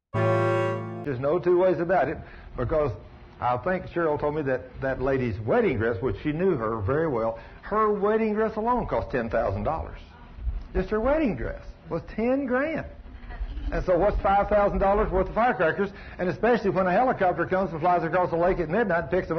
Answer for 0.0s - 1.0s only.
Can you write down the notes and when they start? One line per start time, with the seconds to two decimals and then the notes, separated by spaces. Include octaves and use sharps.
0.14 A2 E3 G3 F4 C#5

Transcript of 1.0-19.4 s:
There's no two ways about it, because I think Cheryl told me that that lady's wedding dress, which she knew her very well, her wedding dress alone cost ten thousand dollars. Just her wedding dress was ten grand. And so what's five thousand dollars worth of firecrackers? And especially when a helicopter comes and flies across the lake at midnight, picks them